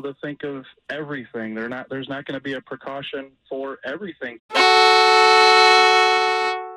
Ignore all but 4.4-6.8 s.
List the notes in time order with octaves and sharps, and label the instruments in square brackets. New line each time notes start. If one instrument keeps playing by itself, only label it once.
[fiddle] F#4 [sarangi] A4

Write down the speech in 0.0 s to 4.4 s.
to think of everything. They're not. There's not going to be a precaution for everything.